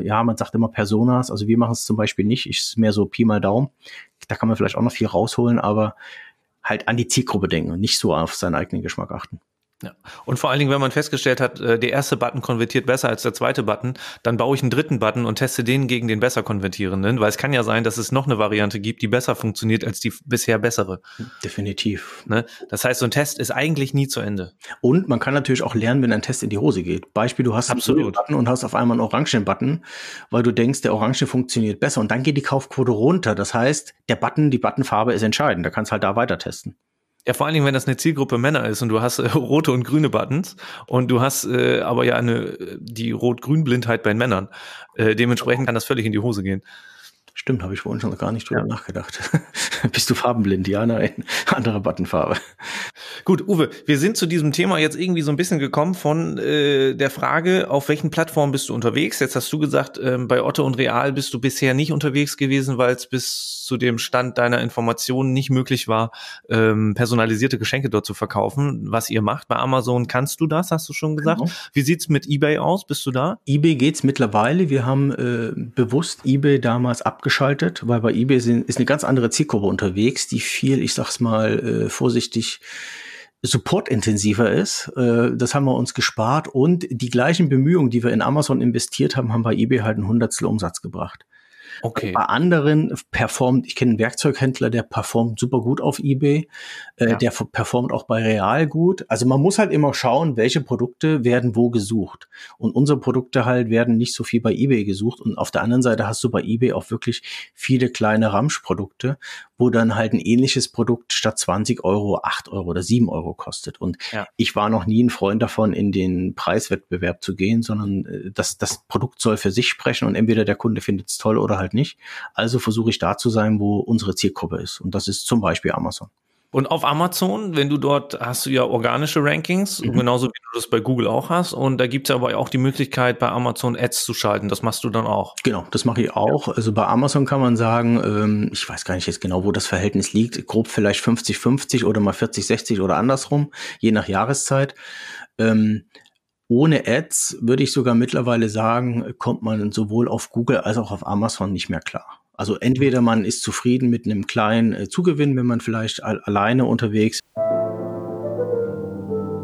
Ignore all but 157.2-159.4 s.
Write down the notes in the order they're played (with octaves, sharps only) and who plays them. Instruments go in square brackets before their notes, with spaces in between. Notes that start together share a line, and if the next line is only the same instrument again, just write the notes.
[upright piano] A2 [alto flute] E5
[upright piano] F3 A3
A2
F3 A3
A2
F3 A3
[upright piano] A2 [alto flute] D5
[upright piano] F3 A3 [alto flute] B4
[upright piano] G2 [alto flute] A#4
[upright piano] D#3 G3 B3
G2
D#3 G3 B3
[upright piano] G2 [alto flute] A4
[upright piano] D#3 G3 B3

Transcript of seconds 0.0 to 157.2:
Ja, man sagt immer Personas. Also wir machen es zum Beispiel nicht. Ich ist mehr so Pi mal Daumen. Da kann man vielleicht auch noch viel rausholen, aber halt an die Zielgruppe denken und nicht so auf seinen eigenen Geschmack achten. Ja. Und vor allen Dingen, wenn man festgestellt hat, äh, der erste Button konvertiert besser als der zweite Button, dann baue ich einen dritten Button und teste den gegen den besser konvertierenden, weil es kann ja sein, dass es noch eine Variante gibt, die besser funktioniert als die bisher bessere. Definitiv. Ne? Das heißt, so ein Test ist eigentlich nie zu Ende. Und man kann natürlich auch lernen, wenn ein Test in die Hose geht. Beispiel, du hast Absolut. einen Button und hast auf einmal einen orangen Button, weil du denkst, der orange funktioniert besser und dann geht die Kaufquote runter. Das heißt, der Button, die Buttonfarbe ist entscheidend. Da kannst halt da weiter testen. Ja, vor allen Dingen, wenn das eine Zielgruppe Männer ist und du hast äh, rote und grüne Buttons und du hast äh, aber ja eine die Rot-Grün-Blindheit bei den Männern. Äh, dementsprechend kann das völlig in die Hose gehen. Stimmt, habe ich vorhin schon gar nicht drüber ja. nachgedacht. Bist du farbenblind? Ja, nein. Andere Buttonfarbe. Gut, Uwe, wir sind zu diesem Thema jetzt irgendwie so ein bisschen gekommen von äh, der Frage, auf welchen Plattformen bist du unterwegs? Jetzt hast du gesagt, ähm, bei Otto und Real bist du bisher nicht unterwegs gewesen, weil es bis zu dem Stand deiner Informationen nicht möglich war, ähm, personalisierte Geschenke dort zu verkaufen. Was ihr macht bei Amazon, kannst du das, hast du schon gesagt? Genau. Wie sieht's mit eBay aus? Bist du da? eBay geht's mittlerweile. Wir haben äh, bewusst eBay damals abgeschaltet, weil bei eBay sind, ist eine ganz andere Zielgruppe unterwegs, die viel, ich sag's mal äh, vorsichtig, supportintensiver ist. Äh, das haben wir uns gespart und die gleichen Bemühungen, die wir in Amazon investiert haben, haben bei eBay halt ein Hundertstel Umsatz gebracht. Okay. Bei anderen performt, ich kenne einen Werkzeughändler, der performt super gut auf eBay, äh, ja. der performt auch bei Real gut. Also man muss halt immer schauen, welche Produkte werden wo gesucht. Und unsere Produkte halt werden nicht so viel bei eBay gesucht. Und auf der anderen Seite hast du bei eBay auch wirklich viele kleine Ramsch-Produkte, wo dann halt ein ähnliches Produkt statt 20 Euro 8 Euro oder 7 Euro kostet. Und ja. ich war noch nie ein Freund davon, in den Preiswettbewerb zu gehen, sondern äh, das, das Produkt soll für sich sprechen und entweder der Kunde findet es toll oder halt nicht. Also versuche ich da zu sein, wo unsere Zielgruppe ist. Und das ist zum Beispiel Amazon. Und auf Amazon, wenn du dort hast du ja organische Rankings, mhm. genauso wie du das bei Google auch hast. Und da gibt es aber auch die Möglichkeit, bei Amazon Ads zu schalten. Das machst du dann auch. Genau, das mache ich auch. Ja. Also bei Amazon kann man sagen, ähm, ich weiß gar nicht jetzt genau, wo das Verhältnis liegt, grob vielleicht 50-50 oder mal 40-60 oder andersrum, je nach Jahreszeit. Ähm, ohne Ads würde ich sogar mittlerweile sagen, kommt man sowohl auf Google als auch auf Amazon nicht mehr klar. Also entweder man ist zufrieden mit einem kleinen äh, Zugewinn, wenn man vielleicht alleine unterwegs